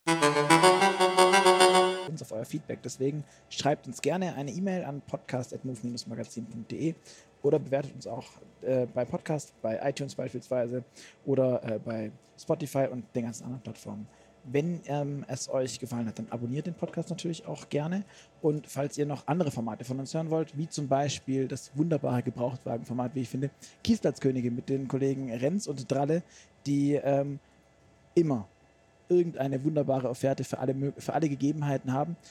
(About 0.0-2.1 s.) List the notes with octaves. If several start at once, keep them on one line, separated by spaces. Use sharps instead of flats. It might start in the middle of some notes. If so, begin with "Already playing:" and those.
E3
D3
D3
E3
F#3
G3
F#3
F#3
G3
F#3
F#3
F#3